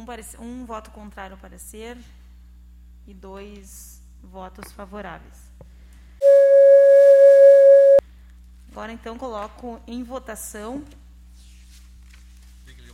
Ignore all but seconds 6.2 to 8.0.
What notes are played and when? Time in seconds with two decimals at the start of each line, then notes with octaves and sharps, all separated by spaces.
6.23 C#5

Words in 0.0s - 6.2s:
parece- um voto contrário ao parecer e dois votos favoráveis.